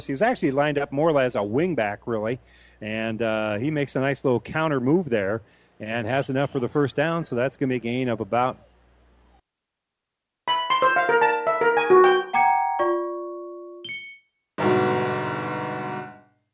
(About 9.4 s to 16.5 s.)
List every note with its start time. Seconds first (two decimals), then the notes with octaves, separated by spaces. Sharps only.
10.48 B5
10.70 C6
10.82 C5
10.96 F5
11.09 A#4
11.21 A5
11.47 E5
11.61 A#4
11.77 G#5
11.90 F#4
12.04 G5
12.33 F#5 G5 A#5 D6 G#6 C#7
12.79 F4 D5 C#6
13.85 C#7 G7
14.58 G1 G#2 B2